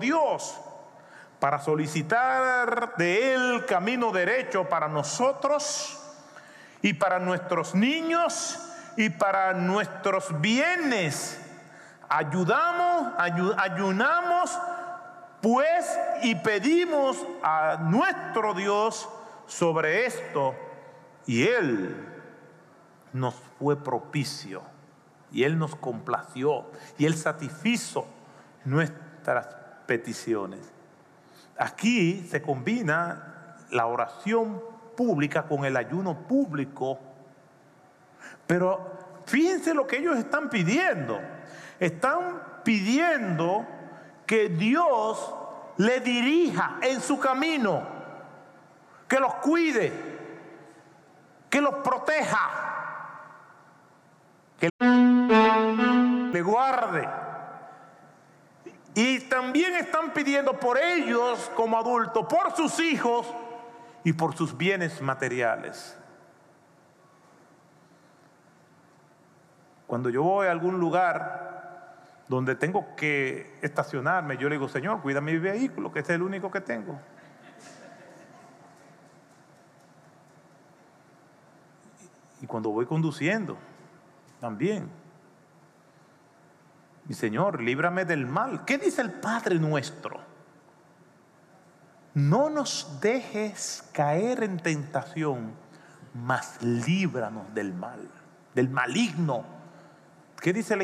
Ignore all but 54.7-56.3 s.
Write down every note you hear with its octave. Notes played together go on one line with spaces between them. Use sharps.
B3
A3
B3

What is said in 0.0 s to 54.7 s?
Dios, para solicitar de él camino derecho para nosotros y para nuestros niños y para nuestros bienes. Ayudamos, ayunamos pues y pedimos a nuestro Dios sobre esto y Él nos fue propicio y Él nos complació y Él satisfizo nuestras peticiones. Aquí se combina la oración pública con el ayuno público, pero fíjense lo que ellos están pidiendo. Están pidiendo que Dios le dirija en su camino, que los cuide, que los proteja, que